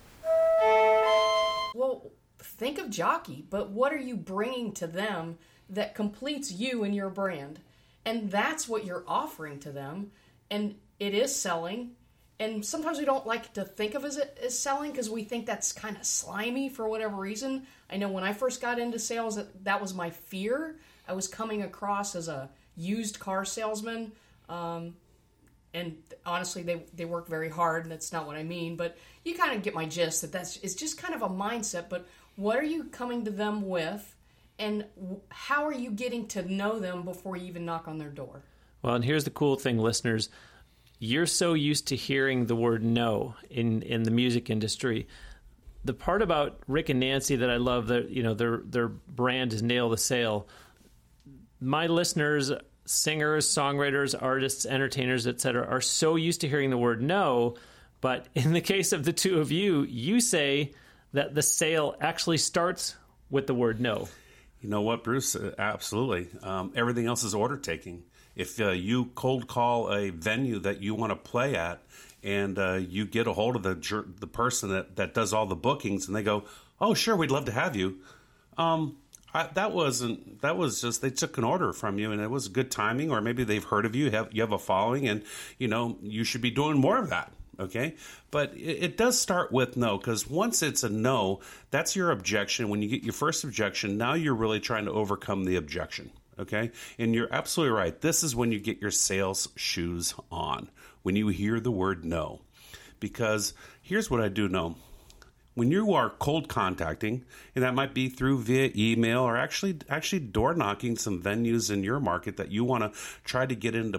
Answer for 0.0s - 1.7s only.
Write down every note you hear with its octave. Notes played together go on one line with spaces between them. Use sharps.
E5
A4
C6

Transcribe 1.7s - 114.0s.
Well, think of jockey, but what are you bringing to them that completes you and your brand. And that's what you're offering to them. And it is selling. And sometimes we don't like to think of it as, as selling because we think that's kind of slimy for whatever reason. I know when I first got into sales, that, that was my fear. I was coming across as a used car salesman. Um, and honestly, they, they work very hard, and that's not what I mean. But you kind of get my gist that that's it's just kind of a mindset. But what are you coming to them with? And how are you getting to know them before you even knock on their door? Well, and here's the cool thing, listeners. You're so used to hearing the word no in, in the music industry. The part about Rick and Nancy that I love, that you know, their their brand is nail the sale. My listeners, singers, songwriters, artists, entertainers, etc., are so used to hearing the word no. But in the case of the two of you, you say that the sale actually starts with the word no. You know what, Bruce? Uh, absolutely. Um, everything else is order taking. If uh, you cold call a venue that you want to play at, and uh, you get a hold of the the person that, that does all the bookings, and they go, "Oh, sure, we'd love to have you." Um, I, that wasn't. That was just they took an order from you, and it was good timing, or maybe they've heard of you, have you have a following, and you know you should be doing more of that okay? But it, it, does start with no because once it's a no that's your objection. When you get your first objection now you're really trying to overcome the objection okay? And you're absolutely right. This is when you get your sales shoes on when you hear the word no. Because here's what i do know. When you are cold contacting and that might be through via email or actually actually door knocking some venues in your market that you want to try to get into